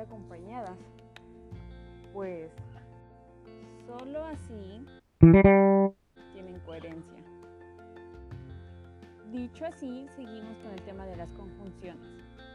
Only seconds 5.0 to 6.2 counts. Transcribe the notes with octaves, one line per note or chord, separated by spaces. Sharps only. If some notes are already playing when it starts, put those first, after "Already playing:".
E3
G3
G3